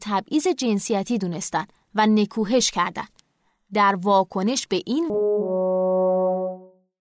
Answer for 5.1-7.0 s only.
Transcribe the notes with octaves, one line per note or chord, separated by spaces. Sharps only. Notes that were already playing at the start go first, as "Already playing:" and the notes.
Already playing: G#3
F#3